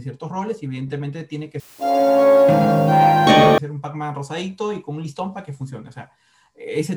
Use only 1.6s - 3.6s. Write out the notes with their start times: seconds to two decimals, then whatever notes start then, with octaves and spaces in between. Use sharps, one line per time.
1.81 D2 C#4 F5
2.17 C#5
2.49 G#2 D#3 F5
2.87 G2 A#2 F4 G5
3.27 F2 C3 A4 D5 D#5 C#6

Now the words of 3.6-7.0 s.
ser un Pac-Man rosadito y con un listón para que funcione, o sea, ese